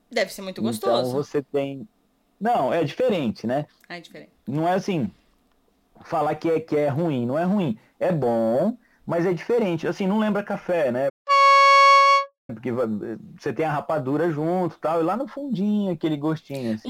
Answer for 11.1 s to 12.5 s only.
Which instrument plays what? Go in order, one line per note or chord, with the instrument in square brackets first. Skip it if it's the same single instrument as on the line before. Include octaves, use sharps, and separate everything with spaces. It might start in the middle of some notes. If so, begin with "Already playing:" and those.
[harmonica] C#5